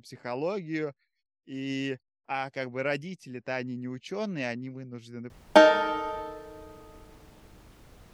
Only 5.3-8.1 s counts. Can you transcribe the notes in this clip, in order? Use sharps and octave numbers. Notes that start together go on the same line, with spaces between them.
D#4 A4 A#4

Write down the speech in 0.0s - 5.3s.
психологию. И а как бы родители-то они не ученые, они вынуждены